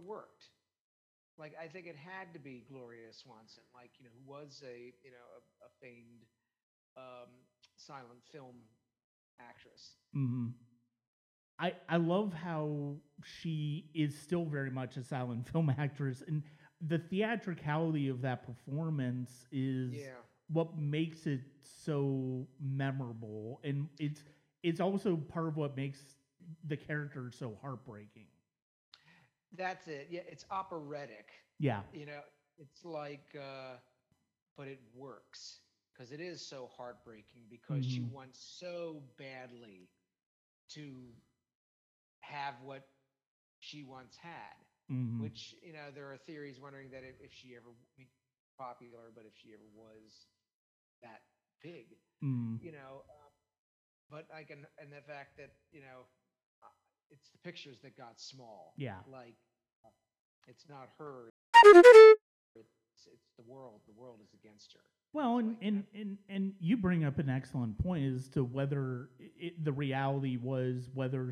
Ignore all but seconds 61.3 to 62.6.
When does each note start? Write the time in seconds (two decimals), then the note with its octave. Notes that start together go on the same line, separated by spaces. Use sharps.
61.54 A#5
61.64 G#4
61.74 F4
61.84 B4
61.93 A4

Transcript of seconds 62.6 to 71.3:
it's it's the world the world is against her Well, and, and, and, and you bring up an excellent point as to whether it, the reality was whether